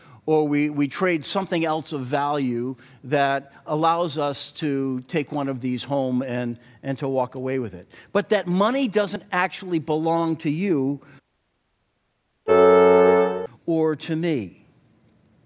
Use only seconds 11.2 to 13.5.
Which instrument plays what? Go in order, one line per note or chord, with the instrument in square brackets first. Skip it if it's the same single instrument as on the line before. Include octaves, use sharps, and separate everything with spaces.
[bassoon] F#2 [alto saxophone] A4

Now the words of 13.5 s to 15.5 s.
or to me.